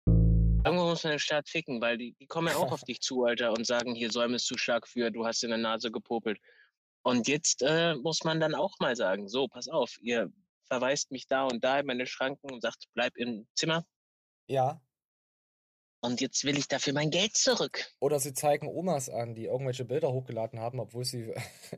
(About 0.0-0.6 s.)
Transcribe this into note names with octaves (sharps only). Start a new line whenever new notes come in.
A1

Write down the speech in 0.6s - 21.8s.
irgendwo muss man den Staat ficken, weil die, die kommen ja auch auf dich zu, Alter, und sagen, hier säumest du stark für, du hast in der Nase gepopelt. Und jetzt äh, muss man dann auch mal sagen, so, pass auf, ihr verweist mich da und da in meine Schranken und sagt, bleib im Zimmer. Ja. Und jetzt will ich dafür mein Geld zurück. Oder sie zeigen Omas an, die irgendwelche Bilder hochgeladen haben, obwohl sie